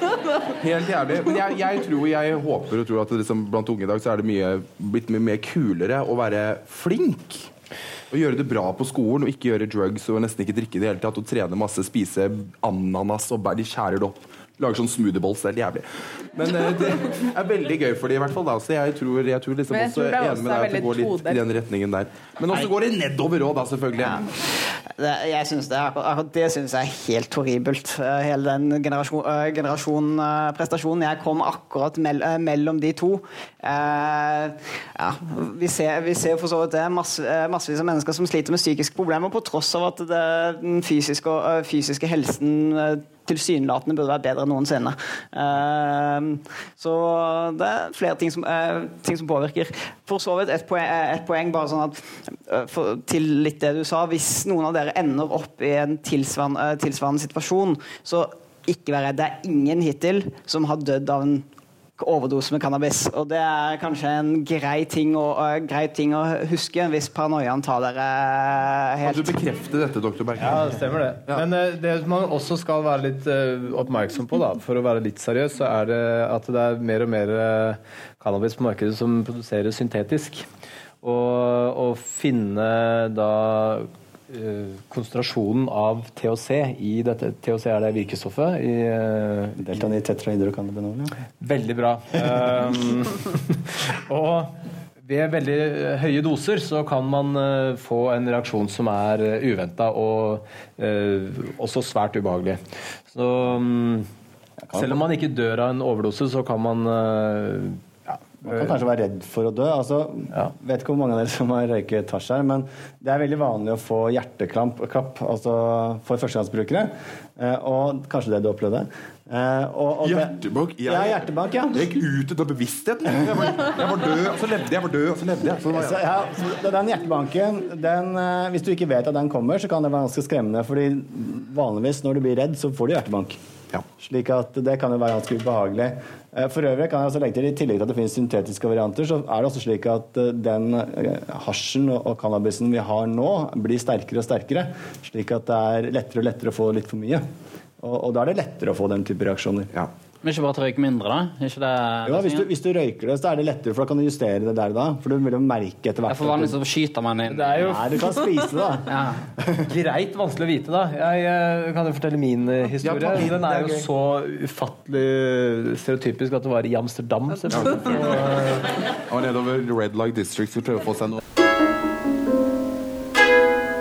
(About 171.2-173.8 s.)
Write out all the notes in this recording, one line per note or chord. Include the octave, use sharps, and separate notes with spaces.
E4 G#4 C#5 E5
D#4
D#4
C#4
C4
B3 E4 G#4 B4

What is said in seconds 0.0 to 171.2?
Helt jævlig. Men jeg, jeg, tror, jeg håper og tror at liksom, blant unge i dag så er det mye, blitt mye mer kulere å være flink. Å gjøre det bra på skolen og ikke gjøre drugs og nesten ikke drikke det hele tatt. Og trene masse, spise ananas og bær, de skjærer det opp. Lager sånn smoothieballs. Det er jævlig. Men uh, det er veldig gøy for dem i hvert fall. Da. Så jeg tror, jeg tror liksom jeg også tror enig med deg at det går litt i den retningen der. Men også går det nedover òg, da, selvfølgelig. Ja. Det, jeg synes det, akkurat det syns jeg er helt horribelt. Eh, hele den generasjon, uh, generasjon uh. Jeg kom akkurat mell, mellom de to. ja, vi ser, vi ser for så vidt det. Masse, massevis av mennesker som sliter med psykiske problemer, på tross av at det, den fysiske, fysiske helsen tilsynelatende burde være bedre enn noensinne. Uh, så det er flere ting som, uh, ting som påvirker. For så vidt et poeng, et poeng bare sånn at uh, for, til litt det du sa. Hvis noen av dere ender opp i en tilsvarende, tilsvarende situasjon, så ikke vær redd. Det er ingen hittil som har dødd av en overdose med cannabis. Og det er kanskje en grei ting å, uh, grei ting å huske hvis paranoiaen tar dere helt Kan du bekrefte dette, doktor Berg? Ja, det stemmer det. Ja. Men uh, det man også skal være litt uh, oppmerksom på, da, for å være litt seriøs, så er det at det er mer og mer cannabis på markedet som produseres syntetisk. Og å finne da Eh, konsentrasjonen av THC i dette THC er det virkestoffet i uh, Deltaen i tetrahydrocannabinol, ja. Veldig bra. Um, og ved veldig høye doser så kan man uh, få en reaksjon som er uh, uventa og uh, også svært ubehagelig. Så um, selv om man ikke dør av en overdose, så kan man man kan kanskje være redd for å dø. altså, ja. Vet ikke hvor mange av dere som har røyket hasj her, men det er veldig vanlig å få hjerteklapp altså for førstegangsbrukere. Eh, og kanskje det du opplevde. Eh, og, og hjertebank? Jeg, ja, hjertebank, ja. jeg gikk ut av bevisstheten. Jeg var, jeg var, død, og så levde jeg. Jeg var død, og så levde jeg. Så, så, ja, så den hjertebanken, den, eh, hvis du ikke vet at den kommer, så kan det være ganske skremmende. fordi vanligvis når du blir redd, så får du hjertebank. Ja. Slik at det kan jo være ganske ubehagelig. Eh, for øvrig kan jeg også legge til, I tillegg til at det finnes syntetiske varianter, så er det også slik at eh, den eh, hasjen og cannabisen vi har nå, blir sterkere og sterkere. Slik at det er lettere og lettere å få litt for mye. Og, og da er det lettere å få den type reaksjoner. Ja. Men ikke bare til å røyke mindre, da? Ikke det jo, hvis du, hvis du, røyker det, så er det lettere, for da kan du justere det der da. For du vil jo merke etter hvert. For vanligvis så skyter man inn. Det er jo... Nei, du kan spise det, da. ja. Greit vanskelig å vite, da. Jeg, jeg kan jo fortelle min uh, historie. Ja, den er jo så ufattelig stereotypisk at det var i Amsterdam. Og nedover Red Light District skulle prøve å få seg noe.